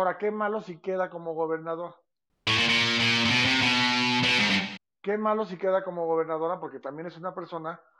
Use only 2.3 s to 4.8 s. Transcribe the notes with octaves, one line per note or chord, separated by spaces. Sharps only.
A2
A#2
A#2
A#2
A#2
B2
C3
B2
B2
G#2
G2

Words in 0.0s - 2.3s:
Ahora, qué malo si queda como gobernador.